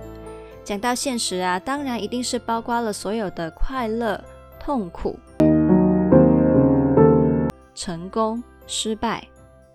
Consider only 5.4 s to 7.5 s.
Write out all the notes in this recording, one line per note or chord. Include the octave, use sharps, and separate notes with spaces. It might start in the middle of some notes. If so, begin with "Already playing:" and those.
Already playing: D#2 D#4 D#5
F#3
D#2 C4 C5
C#3
D#2 A4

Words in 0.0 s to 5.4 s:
讲到现实啊，当然一定是包括了所有的快乐、痛苦、